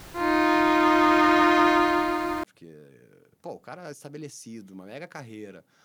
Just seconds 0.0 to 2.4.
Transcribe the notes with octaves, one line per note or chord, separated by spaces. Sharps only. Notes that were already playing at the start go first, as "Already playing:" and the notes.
D#4 F4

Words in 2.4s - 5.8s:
Porque, pô, o cara é estabelecido, uma mega carreira.